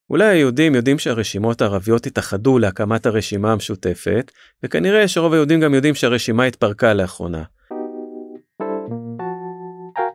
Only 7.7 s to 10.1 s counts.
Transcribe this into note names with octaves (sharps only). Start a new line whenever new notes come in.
B3 D#4 F#4 G4
G3 D4 E4 A4 C5
A#2 A#3
F3 F#4 A5
F#4 A#4 F5 G5 G#5 A#5